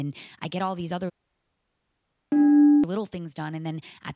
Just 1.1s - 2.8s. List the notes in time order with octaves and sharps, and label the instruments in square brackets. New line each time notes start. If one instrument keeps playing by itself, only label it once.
[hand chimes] D4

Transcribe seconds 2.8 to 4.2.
little things done. And then at